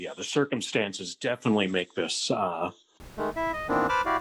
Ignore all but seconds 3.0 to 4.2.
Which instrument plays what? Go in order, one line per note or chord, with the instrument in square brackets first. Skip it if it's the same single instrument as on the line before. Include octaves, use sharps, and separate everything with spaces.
[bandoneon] D#3 G#3 A3
E4 E5
D#5
A#2 D#3 E3 B3 C4 D4
B4 C5 A5 B5 D6 F6
E4 F#4 G4 D5 F5